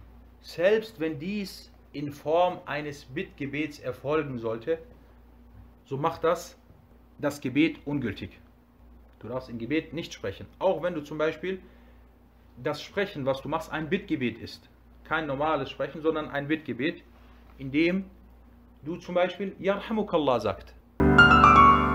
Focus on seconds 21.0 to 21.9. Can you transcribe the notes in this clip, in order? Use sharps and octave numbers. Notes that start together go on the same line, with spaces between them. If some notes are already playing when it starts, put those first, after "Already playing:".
Already playing: D2 D3 G3 B3
F6
E6
D6
C#6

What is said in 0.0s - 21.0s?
selbst wenn dies in Form eines Bittgebets erfolgen sollte, so macht das das Gebet ungültig. Du darfst im Gebet nicht sprechen. Auch wenn du zum Beispiel das Sprechen, was du machst, ein Bittgebet ist. Kein normales Sprechen, sondern ein Bittgebet, in dem du zum Beispiel Yarhamukallah sagt.